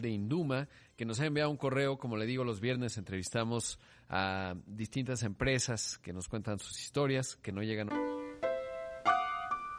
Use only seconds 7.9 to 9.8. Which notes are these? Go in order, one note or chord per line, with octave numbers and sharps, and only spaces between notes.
D4 B4
C5 E5
F5 F#5 D6 D#6 F#6
D6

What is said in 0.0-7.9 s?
de Induma, que nos ha enviado un correo, como le digo, los viernes entrevistamos a distintas empresas que nos cuentan sus historias, que no llegan